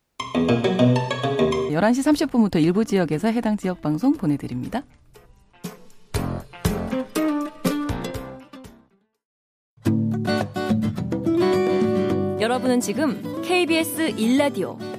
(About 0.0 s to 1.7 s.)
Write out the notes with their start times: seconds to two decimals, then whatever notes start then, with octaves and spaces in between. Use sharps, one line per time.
0.20 C6
0.35 E2
0.49 A#2
0.64 F#3
0.79 B2
0.96 A5
1.11 C#5
1.24 C#3
1.39 D#2
1.52 C6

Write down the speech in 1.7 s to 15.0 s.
네. 11시 30분부터 일부 지역에서 해당 지역 방송 보내드립니다. 여러분은 지금 KBS 1라디오